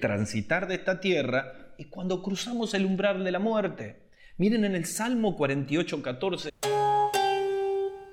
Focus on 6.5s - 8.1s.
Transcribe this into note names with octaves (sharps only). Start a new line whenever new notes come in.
C#3 G#5
G4 G5